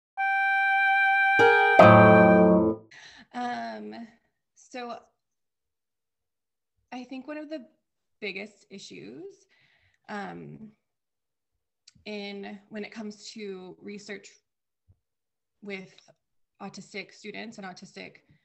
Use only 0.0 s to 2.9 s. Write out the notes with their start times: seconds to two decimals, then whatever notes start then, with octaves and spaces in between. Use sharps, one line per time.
0.19 G5
1.39 G#4 A#4
1.79 F2 A2 F#3 D#5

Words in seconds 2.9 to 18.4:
um, so I think one of the biggest issues um, in when it comes to research with autistic students and autistic